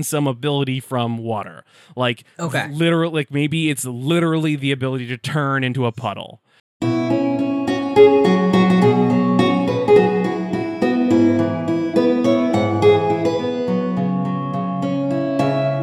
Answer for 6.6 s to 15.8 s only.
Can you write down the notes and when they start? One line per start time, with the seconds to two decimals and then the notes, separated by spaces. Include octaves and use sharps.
6.82 B2 E4
7.10 C#4
7.39 C#4
7.67 C#4 F#4
7.96 C#4 G#4
8.24 F#3 F#4
8.53 F#3 F#4
8.70 F#4
8.82 B2 G#4
9.10 F#3
9.39 C#4 F#4
9.67 B2 B4
9.88 G#4
9.96 F#3 F#4
10.24 E4 F#4
10.53 E4 F#4
10.82 B3 F#4
11.10 G#2 E4
11.39 E3
11.68 E4
11.96 B3 B4
12.24 E4 C#5
12.53 G#2 F#5
12.82 E3 G#4
13.10 E4
13.25 B4
13.39 B3
13.68 F#3
13.97 C#3
14.25 F#3
14.53 C#3
14.82 C#4
15.10 E4
15.39 C#3 E5